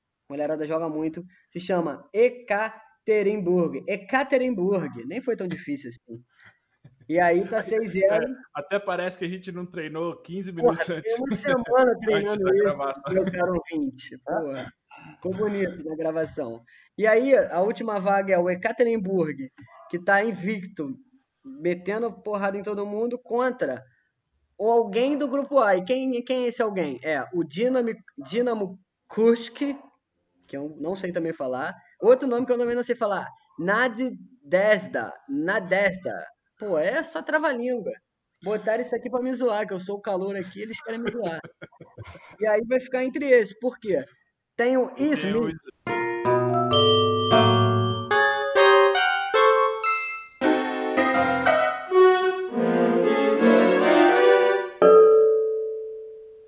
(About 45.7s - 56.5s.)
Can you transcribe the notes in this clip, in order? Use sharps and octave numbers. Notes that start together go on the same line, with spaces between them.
F4 A#4
B2 B5
F5 E6
G#2 A4 D5 D6 G7
A2 F#3 A3 A#3
G#4 C#5 F#6 A6
G4 C5 C#5 A#5 C6 D#6
F#5 G5 F6
A4 C5 C#6
E6 C7
C4 D#4 F#4 A4
C4 E4 D#6 A#6 C7
F1 C4 F5
D#5 E5 F#5 E6 F#6
F#4
F3 G#3 A#3 B3
A3 C#4 G#4 A4
F#3 A#3 D4 E4 C5 C#5
D#4 F4 D5 E5 F#5 G5
F#4 G4 B4 D5
A4 B4 C#5 D5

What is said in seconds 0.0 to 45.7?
A mulherada joga muito. Se chama Ekaterinburg. Ekaterinburg. Nem foi tão difícil assim. E aí tá 6-0. até parece que a gente não treinou 15 Porra, minutos antes. tem uma semana treinando isso, meu caro ouvinte. Porra, ficou bonito na gravação. E aí, a última vaga é o Ekaterinburg, que tá invicto, metendo porrada em todo mundo contra o alguém do grupo A. E quem, quem é esse alguém? É o Dinamo, Dinamo Kursk, que eu não sei também falar. Outro nome que eu também não sei falar. Nadesda. Nadesda. Pô, é só trava-língua. Botaram isso aqui pra me zoar, que eu sou o calor aqui, eles querem me zoar. E aí vai ficar entre esses. Por quê? Tem o Tem o, Smith.